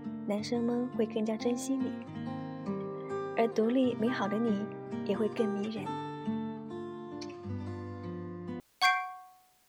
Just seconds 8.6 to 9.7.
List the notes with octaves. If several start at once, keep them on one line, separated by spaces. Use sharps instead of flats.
F#5 C#6 G6 C7 D7